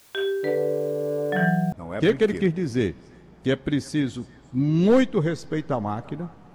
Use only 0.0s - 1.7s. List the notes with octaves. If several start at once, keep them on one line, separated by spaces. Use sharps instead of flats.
G4
D3 B4
E3 F#3